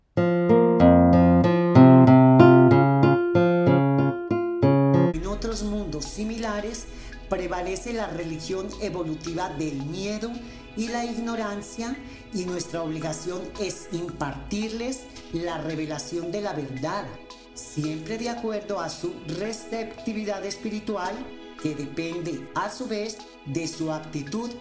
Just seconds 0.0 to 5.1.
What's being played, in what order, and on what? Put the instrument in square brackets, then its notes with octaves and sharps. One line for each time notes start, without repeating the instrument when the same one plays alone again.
[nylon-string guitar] F3
A#3
F2
F3
F3
C3
C3
F4
C#3
F4
F3
C#3
F4
F4
C#3
F3